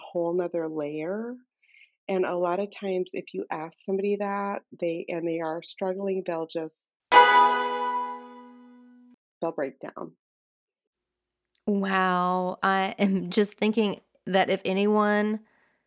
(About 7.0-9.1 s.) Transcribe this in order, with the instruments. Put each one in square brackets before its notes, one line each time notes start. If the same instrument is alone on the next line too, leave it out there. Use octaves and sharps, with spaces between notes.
[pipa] B3 G#4 B4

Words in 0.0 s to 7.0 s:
whole nother layer. And a lot of times, if you ask somebody that, they and they are struggling, they'll just